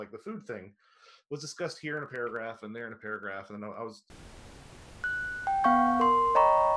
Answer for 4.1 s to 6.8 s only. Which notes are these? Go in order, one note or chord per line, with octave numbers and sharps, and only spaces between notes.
F#6
G5
B3 F5 F#5 C#6 G6
A#4 C6
C#5 D#5 G5 A#5 B5 C#6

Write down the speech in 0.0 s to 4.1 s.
Like the food thing was discussed here in a paragraph and there in a paragraph, and then I was